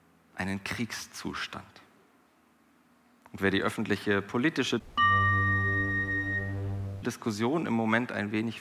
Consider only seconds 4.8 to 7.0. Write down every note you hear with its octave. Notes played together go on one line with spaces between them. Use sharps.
G2 D6 A#6 F#7